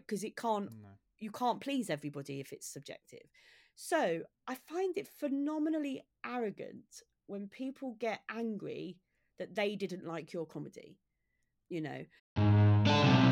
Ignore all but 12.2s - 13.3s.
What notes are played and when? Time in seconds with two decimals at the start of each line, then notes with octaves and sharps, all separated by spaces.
12.37 G#2
12.87 D4 A4
13.02 B1 C3